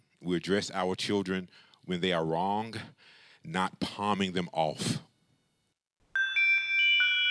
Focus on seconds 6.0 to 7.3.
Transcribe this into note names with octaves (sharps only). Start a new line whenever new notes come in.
G6
D7
D7
F#7
F#6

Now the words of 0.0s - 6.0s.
We address our children when they are wrong, not palming them off.